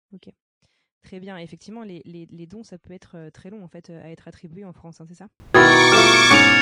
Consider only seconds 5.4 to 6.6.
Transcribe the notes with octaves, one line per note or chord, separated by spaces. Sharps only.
B2 D#3 E4 A#4 C#6 D6 G#6 A6
G3 A3 F4 F6 E7
G#2 C#4 C#7 F7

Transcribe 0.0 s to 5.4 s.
Ok. Très bien. Effectivement, les, les, les dons, ça peut être euh, très long en fait euh, à être attribué en France, hein, c'est ça?